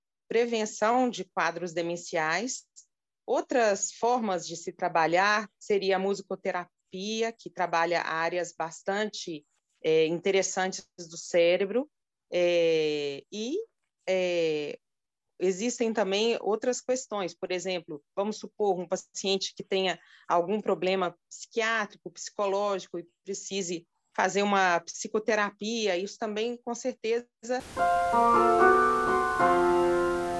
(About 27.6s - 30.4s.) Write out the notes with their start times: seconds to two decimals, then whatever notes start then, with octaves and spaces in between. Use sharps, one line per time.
27.77 C5 F5
28.13 A#3
28.34 F4 A4
28.59 B3 F#4 G4
29.07 F#4 C6
29.39 F3 C4 F4